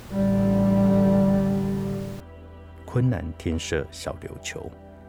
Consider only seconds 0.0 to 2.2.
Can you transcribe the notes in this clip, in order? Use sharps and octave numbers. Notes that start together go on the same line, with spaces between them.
A1 D3 G3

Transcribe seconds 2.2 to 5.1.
：“昆南天色小琉球，